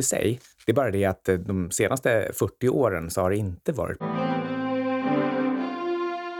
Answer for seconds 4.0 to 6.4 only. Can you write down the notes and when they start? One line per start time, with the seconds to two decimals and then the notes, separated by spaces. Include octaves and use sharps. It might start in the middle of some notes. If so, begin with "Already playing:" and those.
Already playing: A2 E3 G3 B3
4.15 C4
4.44 C4
5.01 D3 G3 B3
5.58 F4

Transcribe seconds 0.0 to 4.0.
i sig. Det är bara det att eh, de senaste 40 åren så har det inte varit